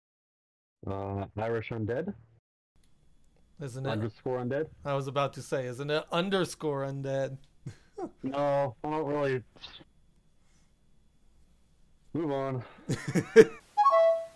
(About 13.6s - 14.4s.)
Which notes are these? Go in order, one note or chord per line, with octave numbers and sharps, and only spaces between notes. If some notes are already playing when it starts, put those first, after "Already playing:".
G#5
C#6
E5